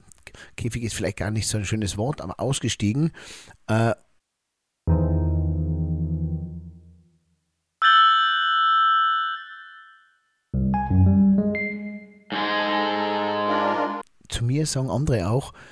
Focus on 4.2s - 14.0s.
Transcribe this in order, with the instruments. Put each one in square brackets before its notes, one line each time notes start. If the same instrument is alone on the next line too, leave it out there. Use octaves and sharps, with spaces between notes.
[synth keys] E2 D#3 F3
[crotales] E6 F#6 G6 A6 F#7 G7
[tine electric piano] C2
G#5
F#2
G3
G#3
C7
[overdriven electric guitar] G#2 G#3
[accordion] A4
D4 F4 A#4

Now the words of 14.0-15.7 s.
zu mir sagen andere auch,